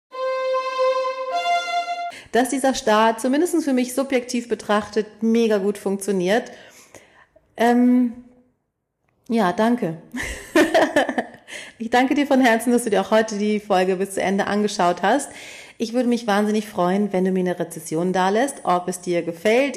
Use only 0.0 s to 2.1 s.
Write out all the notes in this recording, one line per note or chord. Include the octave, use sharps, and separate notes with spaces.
C5
F5